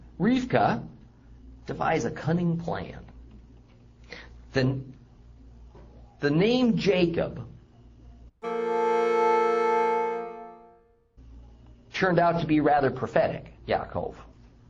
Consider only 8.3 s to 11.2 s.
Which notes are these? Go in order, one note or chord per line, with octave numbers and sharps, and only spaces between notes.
F3 A#3 A4